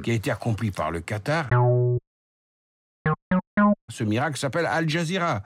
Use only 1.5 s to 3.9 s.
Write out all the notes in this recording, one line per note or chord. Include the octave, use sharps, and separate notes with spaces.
B2
D#3
F#3
G#3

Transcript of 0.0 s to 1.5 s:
qui a été accompli par le Qatar.